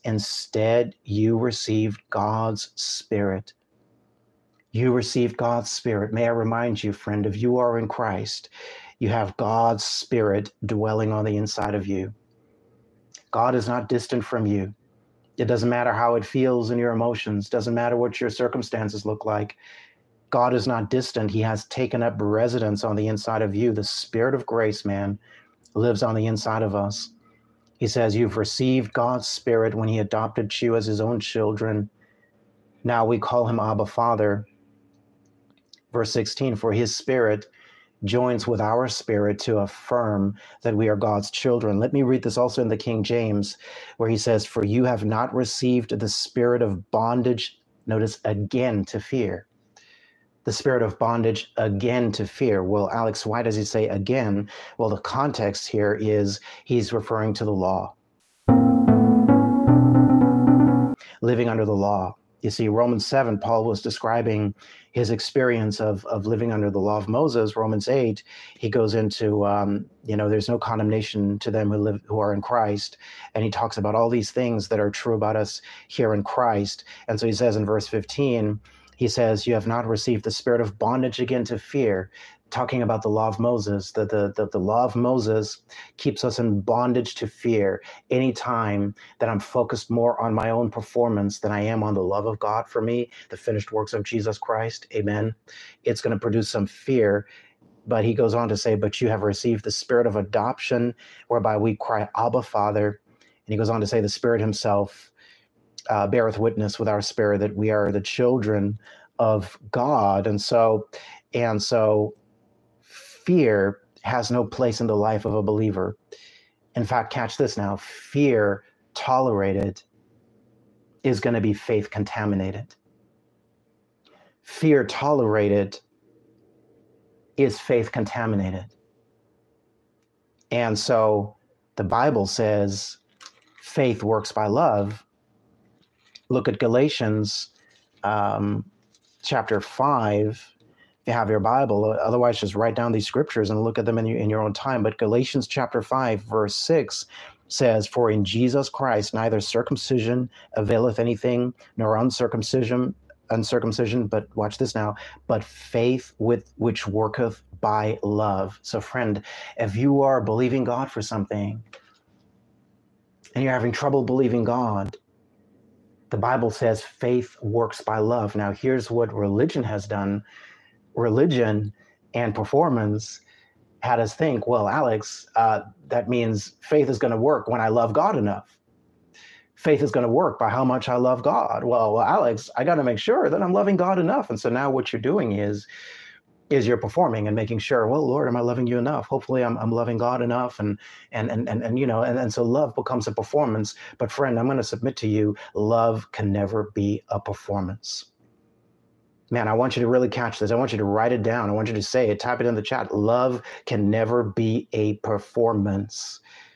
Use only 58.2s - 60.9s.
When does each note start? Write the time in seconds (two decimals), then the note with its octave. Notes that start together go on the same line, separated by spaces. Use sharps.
58.48 A2 A#3 C4
58.88 A2 A3 B3
59.28 A2 B3 C#4
59.67 B2 C4 D4
59.94 C4 D4
60.07 B2 C4
60.21 B3 C#4
60.47 B2 C4 D4
60.60 D4
60.67 B3 C#4